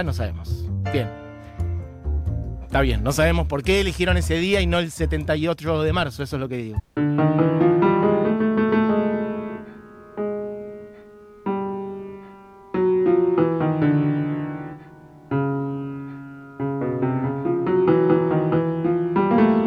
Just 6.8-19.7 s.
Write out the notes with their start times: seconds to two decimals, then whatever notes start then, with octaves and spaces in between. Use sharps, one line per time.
6.97 D3
7.18 D#3
7.39 E3
7.60 F3
7.82 G3
8.03 G#3
8.25 A3
8.40 A3
8.57 A3
8.72 A3
8.89 G#3
10.17 G#3
11.46 G3
12.74 F#3
13.06 F3
13.38 E3
13.60 D#3
13.82 D3
15.31 C#3
16.60 C#3
16.81 B2
17.02 C3
17.24 C#3
17.45 F3
17.66 F#3
17.88 E3
18.10 E3
18.31 D#3
18.52 E3
18.84 F3
19.16 G3
19.31 A#3
19.38 A3